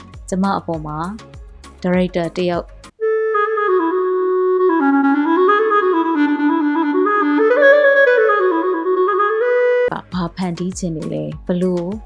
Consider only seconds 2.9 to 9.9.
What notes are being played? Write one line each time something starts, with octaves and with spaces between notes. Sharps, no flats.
A4
G#4
A4
G#4
F#4
E4
F#4
F#4
E4
C#4
C#4
C#4
D4
E4
F#4
G#4
A4
G#4
F#4
E4
E4
D4
D4
D4
E4
D4
E4
D4
F#4
G#4
D4
A4
B4
D5
C#5
D5
C#5
C#5
B4
A4
G#4
F#4
E4
F#4
E4
F#4
F#4
G#4
F#4
G#4
A4
B4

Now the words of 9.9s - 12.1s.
ဘာဖန်တီးခြင်းတွေလဲဘလို့